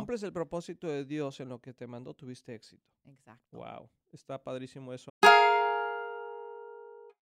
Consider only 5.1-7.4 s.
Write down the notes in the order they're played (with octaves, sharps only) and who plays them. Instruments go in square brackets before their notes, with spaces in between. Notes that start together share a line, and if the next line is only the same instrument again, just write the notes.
[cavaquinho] G#4 A#4 F5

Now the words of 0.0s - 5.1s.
cumples el propósito de Dios en lo que te mandó, tuviste éxito. Exacto. Wow, está padrísimo eso.